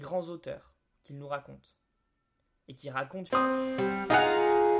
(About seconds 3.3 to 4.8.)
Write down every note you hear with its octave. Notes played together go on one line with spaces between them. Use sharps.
C4 D#6
G3
D#4 F4 G#4 F#5 A#5